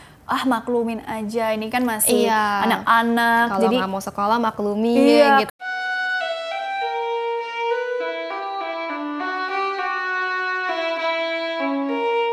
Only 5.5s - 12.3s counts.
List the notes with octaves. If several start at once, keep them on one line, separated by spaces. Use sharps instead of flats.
F#5
E5
G5
A#4
A#4
B4
E4
G4
E4
D4
F#4
G4
F#4
E4
E4
C#4
A#4